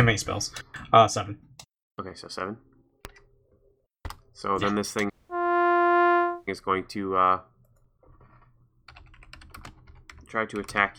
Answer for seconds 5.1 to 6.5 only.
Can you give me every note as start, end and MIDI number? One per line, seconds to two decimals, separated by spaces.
5.32 6.38 65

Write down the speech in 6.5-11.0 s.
is going to uh, try to attack